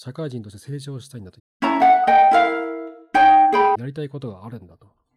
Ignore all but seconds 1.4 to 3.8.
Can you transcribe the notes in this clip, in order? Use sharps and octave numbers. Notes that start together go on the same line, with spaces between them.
C#4 E4 A5 A#5
E5 F#5
D#5 G5
E4 A#4 F5
D#4 C#5 G5
G#4 G5 B5